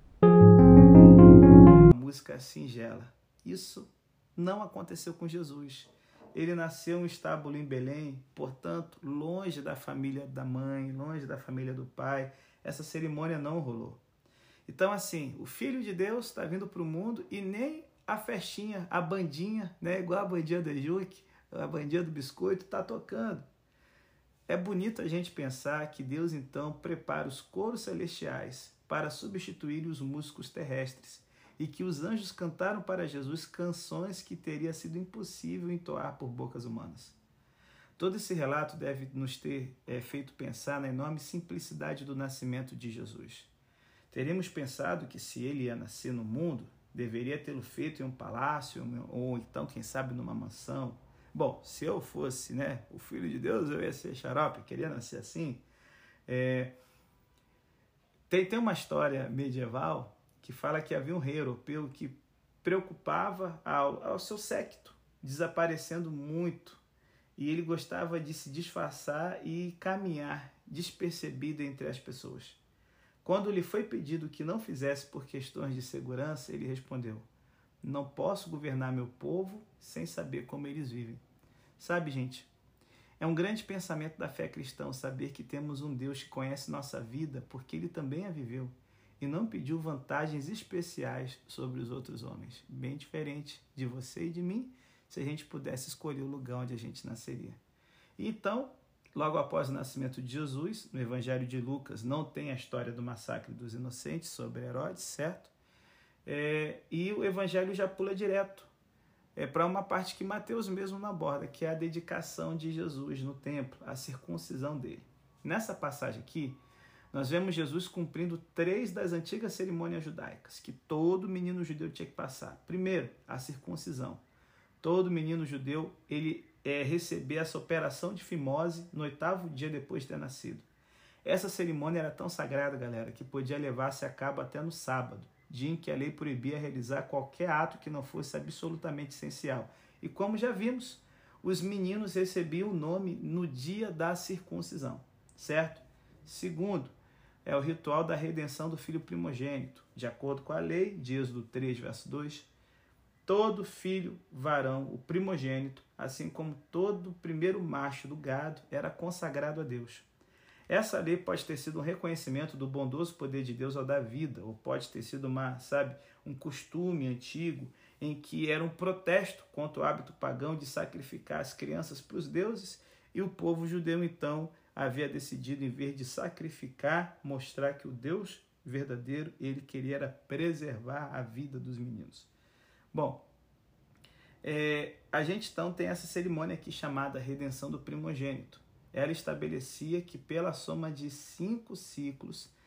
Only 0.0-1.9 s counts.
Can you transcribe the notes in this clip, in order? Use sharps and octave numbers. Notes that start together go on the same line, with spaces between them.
F3 G#4
G#2
A#1 C4
A#1 C#4
F3 D#4
G#2
F4
A#1
C#4
A#1
D#3 F4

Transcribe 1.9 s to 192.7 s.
música singela. Isso não aconteceu com Jesus. Ele nasceu em um estábulo em Belém, portanto, longe da família da mãe, longe da família do pai. Essa cerimônia não rolou. Então, assim, o Filho de Deus está vindo para o mundo e nem a festinha, a bandinha, né, igual a bandinha da Juque, a bandinha do biscoito está tocando. É bonito a gente pensar que Deus então prepara os coros celestiais para substituir os músicos terrestres e que os anjos cantaram para Jesus canções que teria sido impossível entoar por bocas humanas. Todo esse relato deve nos ter é, feito pensar na enorme simplicidade do nascimento de Jesus. Teríamos pensado que se ele ia nascer no mundo, deveria tê-lo feito em um palácio ou então, quem sabe, numa mansão Bom, se eu fosse né, o filho de Deus, eu ia ser xarope, queria nascer assim. É... Tem, tem uma história medieval que fala que havia um rei europeu que preocupava ao, ao seu séquito, desaparecendo muito. E ele gostava de se disfarçar e caminhar despercebido entre as pessoas. Quando lhe foi pedido que não fizesse por questões de segurança, ele respondeu: Não posso governar meu povo sem saber como eles vivem. Sabe, gente, é um grande pensamento da fé cristã saber que temos um Deus que conhece nossa vida porque ele também a viveu e não pediu vantagens especiais sobre os outros homens, bem diferente de você e de mim, se a gente pudesse escolher o lugar onde a gente nasceria. Então, logo após o nascimento de Jesus, no Evangelho de Lucas não tem a história do massacre dos inocentes sobre Herodes, certo? É, e o Evangelho já pula direto é, para uma parte que Mateus mesmo não aborda, que é a dedicação de Jesus no templo, a circuncisão dele. Nessa passagem aqui, nós vemos Jesus cumprindo três das antigas cerimônias judaicas que todo menino judeu tinha que passar. Primeiro, a circuncisão. Todo menino judeu ele é, receber essa operação de fimose no oitavo dia depois de ter nascido. Essa cerimônia era tão sagrada, galera, que podia levar-se a cabo até no sábado dia em que a lei proibia realizar qualquer ato que não fosse absolutamente essencial. E como já vimos, os meninos recebiam o nome no dia da circuncisão, certo? Segundo, é o ritual da redenção do filho primogênito. De acordo com a lei, de Êxodo 3, verso 2, todo filho varão, o primogênito, assim como todo primeiro macho do gado, era consagrado a Deus. Essa lei pode ter sido um reconhecimento do bondoso poder de Deus ao dar vida, ou pode ter sido uma, sabe, um costume antigo em que era um protesto contra o hábito pagão de sacrificar as crianças para os deuses, e o povo judeu então havia decidido, em vez de sacrificar, mostrar que o Deus verdadeiro ele queria era preservar a vida dos meninos. Bom, é, a gente então tem essa cerimônia aqui chamada redenção do primogênito. Ela estabelecia que pela soma de cinco ciclos,